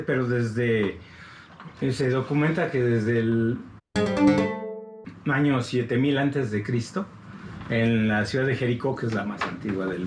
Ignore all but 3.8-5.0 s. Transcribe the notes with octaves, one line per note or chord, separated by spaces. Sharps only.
G#3
G3
D4
D3
A3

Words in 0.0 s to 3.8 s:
pero desde, se documenta que desde el